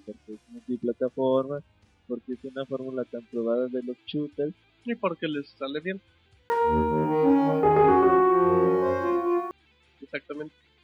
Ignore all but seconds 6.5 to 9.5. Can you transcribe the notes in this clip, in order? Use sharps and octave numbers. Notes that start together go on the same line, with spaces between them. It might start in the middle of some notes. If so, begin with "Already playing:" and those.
Already playing: A#4
D#2
D#2
D#3
C#4
D#3
D#3 G#4
G#4
C#4
F#4
F3 F#4
F3
F#2
C#4
C5
F4
F4